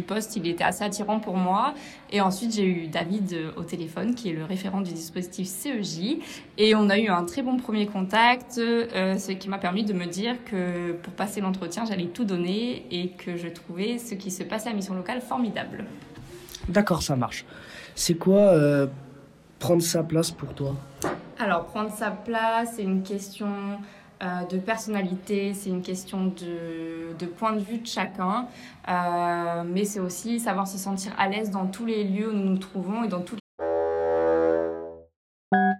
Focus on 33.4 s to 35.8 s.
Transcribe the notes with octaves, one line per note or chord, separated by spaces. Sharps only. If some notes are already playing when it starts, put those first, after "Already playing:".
E2
G3 F#5 G#6